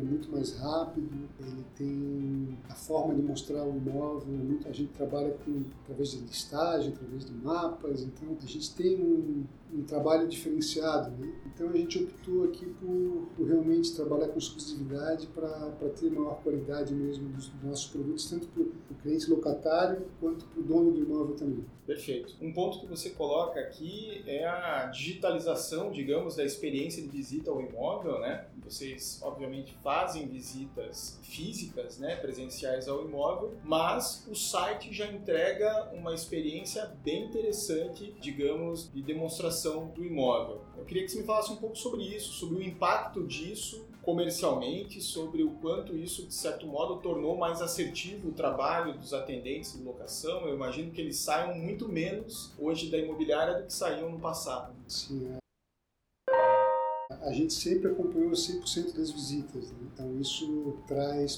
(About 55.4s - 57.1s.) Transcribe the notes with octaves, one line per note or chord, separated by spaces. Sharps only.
C5
A#5
D#5
A#5